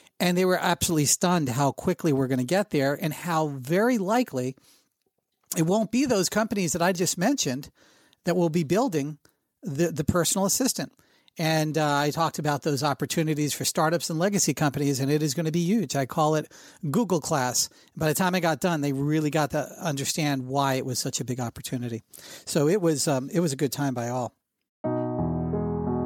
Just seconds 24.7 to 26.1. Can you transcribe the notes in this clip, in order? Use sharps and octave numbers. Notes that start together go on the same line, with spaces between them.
B2 D#4
E2
G#3
B2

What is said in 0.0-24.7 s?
And they were absolutely stunned how quickly we're going to get there and how very likely it won't be those companies that I just mentioned that will be building the, the personal assistant. And uh, I talked about those opportunities for startups and legacy companies, and it is going to be huge. I call it Google class. By the time I got done, they really got to understand why it was such a big opportunity. So it was um, it was a good time by all.